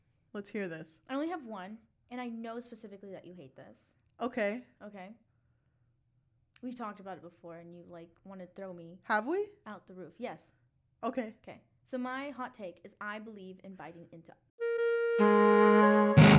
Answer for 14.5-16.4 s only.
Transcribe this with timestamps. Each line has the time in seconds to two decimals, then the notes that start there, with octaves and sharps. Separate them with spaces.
14.60 A#4
14.78 A#4
15.19 G#3
15.82 C#5
16.17 D#2 G#3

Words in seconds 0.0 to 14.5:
let's hear this. I only have one, and I know specifically that you hate this. Okay, Okay. We've talked about it before, and you like want to throw me have we? out the roof. Yes. Okay, Okay. So my hot take is I believe in biting into.